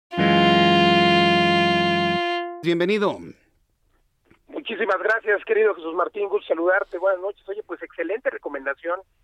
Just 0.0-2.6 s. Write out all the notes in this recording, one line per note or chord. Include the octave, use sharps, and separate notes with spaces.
F#2 E3 G#3 F4